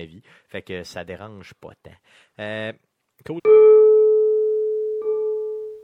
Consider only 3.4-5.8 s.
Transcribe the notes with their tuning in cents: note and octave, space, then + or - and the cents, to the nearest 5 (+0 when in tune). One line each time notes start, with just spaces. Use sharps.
A4 -35
A4 -40